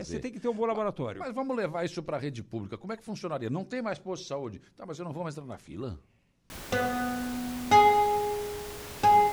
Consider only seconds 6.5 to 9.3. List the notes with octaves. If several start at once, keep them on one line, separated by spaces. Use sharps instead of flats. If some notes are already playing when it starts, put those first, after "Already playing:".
B3
G#4
G#4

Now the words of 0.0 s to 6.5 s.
É, você tem que ter um bom laboratório. Mas vamos levar isso para a rede pública. Como é que funcionaria? Não tem mais posto de saúde. Tá, mas eu não vou mais entrar na fila?